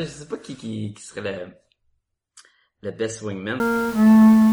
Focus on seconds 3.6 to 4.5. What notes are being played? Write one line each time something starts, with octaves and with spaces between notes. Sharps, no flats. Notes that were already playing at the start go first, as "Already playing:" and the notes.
Already playing: A#3
A3